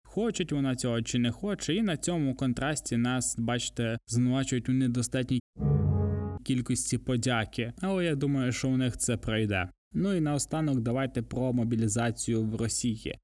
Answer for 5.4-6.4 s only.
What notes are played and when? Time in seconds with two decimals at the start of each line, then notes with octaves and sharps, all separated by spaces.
5.57 C#2 F#2 D3 G#3
5.87 C#3 G#3